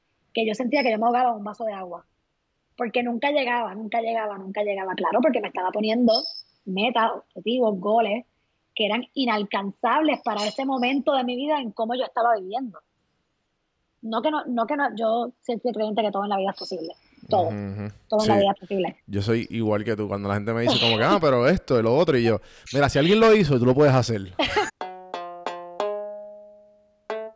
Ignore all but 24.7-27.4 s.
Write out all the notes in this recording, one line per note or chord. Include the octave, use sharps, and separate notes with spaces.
F#3
F3
F3
G#3
A3